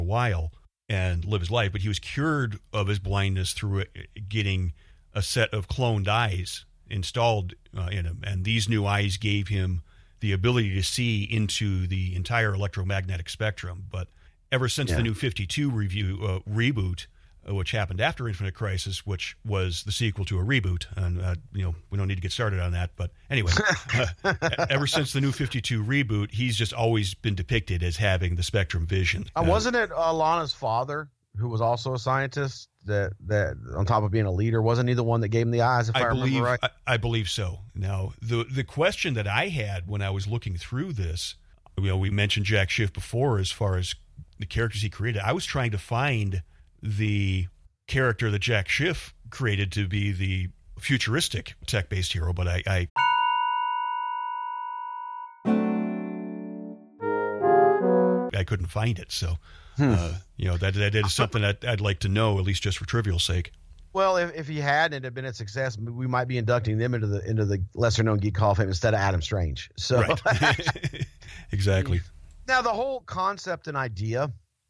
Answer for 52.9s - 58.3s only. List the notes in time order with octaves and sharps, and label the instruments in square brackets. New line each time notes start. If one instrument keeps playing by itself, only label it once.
[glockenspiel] A#5 B5 F#6 C#7 F7
[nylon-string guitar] F#3 A3 C4 D4 E5 F#5
[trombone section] G#2 [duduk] A#4
[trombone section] A1 D3 F4 [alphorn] G4 [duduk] G#4
[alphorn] F#3 [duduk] B3 [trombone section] B4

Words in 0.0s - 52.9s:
while and live his life. But he was cured of his blindness through uh, getting a set of cloned eyes installed uh, in him. And these new eyes gave him the ability to see into the entire electromagnetic spectrum. But ever since Yeah. the new 52 review uh, reboot, which happened after Infinite Crisis, which was the sequel to a reboot, and uh, you know we don't need to get started on that. But anyway, uh, ever since the new 52 reboot, he's just always been depicted as having the spectrum vision. Uh, wasn't it Alanna's father who was also a scientist that that on top of being a leader wasn't he the one that gave him the eyes if I, I believe remember right? I, I believe so. Now the the question that I had when I was looking through this, you know, we mentioned Jack Schiff before as far as the characters he created. I was trying to find the character that Jack Schiff created to be the futuristic tech based hero, but I, I,